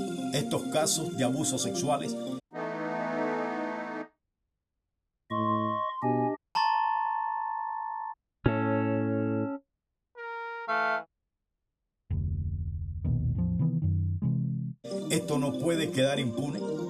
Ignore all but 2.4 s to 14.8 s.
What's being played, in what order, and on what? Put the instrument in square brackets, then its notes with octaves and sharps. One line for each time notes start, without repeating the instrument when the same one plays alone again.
[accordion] E3 A3 B3 D#4
[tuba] A2 [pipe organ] D#5 C#6 [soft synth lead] C6
[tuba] B2 [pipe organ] D4 G4 D#5 [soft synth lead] G#5
[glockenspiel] A5 A#5 C6 C#6 A6
[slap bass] A2 [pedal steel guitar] C#4 A4
[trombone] A#4
[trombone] E3 [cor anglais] A3 [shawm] F5
[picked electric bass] F1 D2
E1 A#1 D#2 B2
A1 E2 F3
C3 D#3 E3 B3
F#2 D#3
C3 E3 G#3